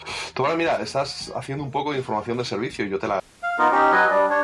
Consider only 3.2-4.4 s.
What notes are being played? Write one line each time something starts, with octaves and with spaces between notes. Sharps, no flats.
F5
B3 D#4 F4 A#4
C#4 D#4 G4
F#3 B4 D#5 G#5
G3 D4 D5
D4 C#5